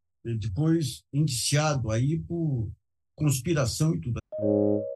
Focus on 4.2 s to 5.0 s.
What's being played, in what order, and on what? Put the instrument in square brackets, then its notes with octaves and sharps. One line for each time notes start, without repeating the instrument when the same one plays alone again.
[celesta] D#5
[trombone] G#2 [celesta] C#5
[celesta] B4